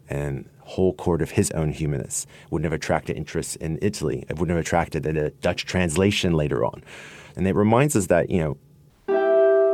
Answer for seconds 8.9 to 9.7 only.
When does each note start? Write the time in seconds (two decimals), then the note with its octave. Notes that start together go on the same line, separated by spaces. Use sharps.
9.08 G4
9.11 E4
9.13 E5
9.16 G5